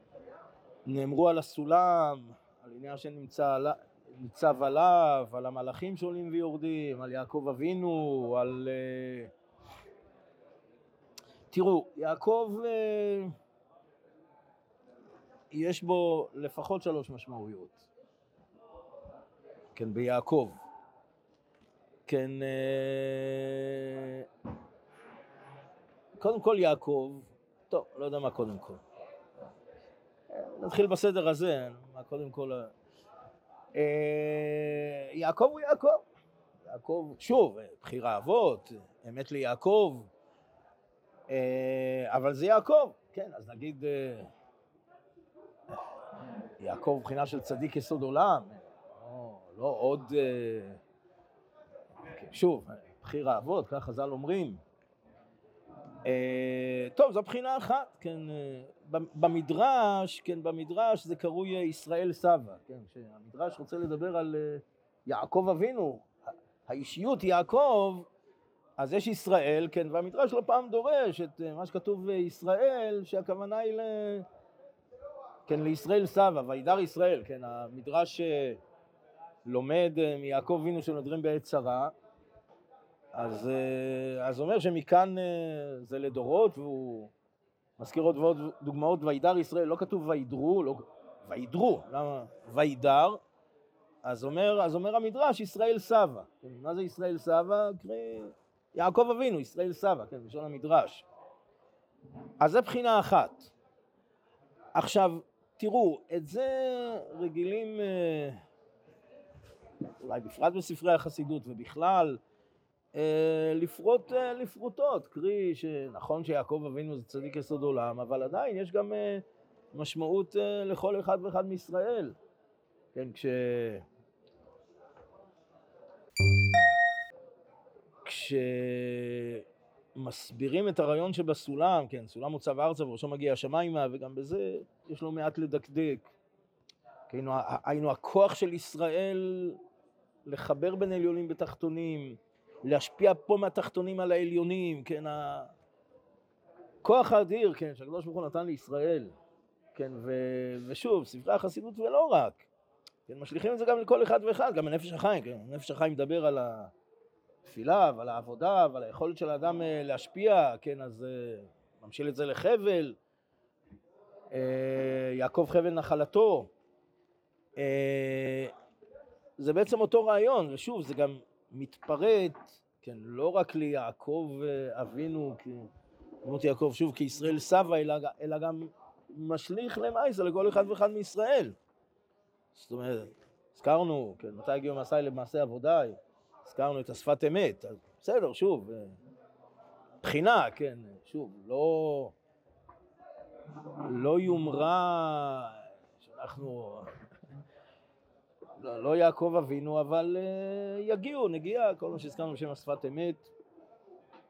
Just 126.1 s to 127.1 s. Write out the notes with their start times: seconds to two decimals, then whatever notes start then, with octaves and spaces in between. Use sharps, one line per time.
126.17 G2 D7
126.54 F5 A#6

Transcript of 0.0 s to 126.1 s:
נאמרו על הסולם, על עניין שניצב עליו, על המלאכים שעולים ויורדים, על יעקב אבינו, על... אה, תראו, יעקב יש בו לפחות שלוש משמעויות, כן, ביעקב. כן, אה, קודם כל יעקב, טוב, לא יודע מה קודם כל. נתחיל בסדר הזה, קודם כל... אה, יעקב הוא יעקב. יעקב, שוב, בחירה אבות, אמת ליעקב, אה, אבל זה יעקב, כן, אז נגיד יעקב מבחינה של צדיק יסוד עולם, לא, לא עוד... שוב, בחיר האבות, כך חז"ל אומרים. אה, טוב, זו בחינה אחת, כן, אה, במדרש, כן, במדרש זה קרוי ישראל סבא, כן, כשהמדרש רוצה לדבר על אה, יעקב אבינו, האישיות יעקב, אז יש ישראל, כן, והמדרש לא פעם דורש את מה שכתוב ישראל, שהכוונה היא ל... כן, לישראל סבא, וידר ישראל, כן, המדרש לומד מיעקב אבינו שנודרים בעת צרה, אז, אה, אז אומר שמכאן אה, זה לדורות, והוא מזכיר עוד ועוד דוגמאות, וידר ישראל, לא כתוב וידרו, לא, וידרו, למה? וידר, אז אומר, אז אומר המדרש, ישראל סבא. כן, מה זה ישראל סבא? קרי, יעקב אבינו, ישראל סבא, כן, בלשון המדרש. אז זה בחינה אחת. עכשיו, תראו, את זה רגילים, אה, אולי בפרט בספרי החסידות ובכלל, אה, לפרוט אה, לפרוטות, קרי שנכון שיעקב אבינו זה צדיק יסוד עולם, אבל עדיין יש גם אה, משמעות לכל אחד ואחד מישראל. כן, כש...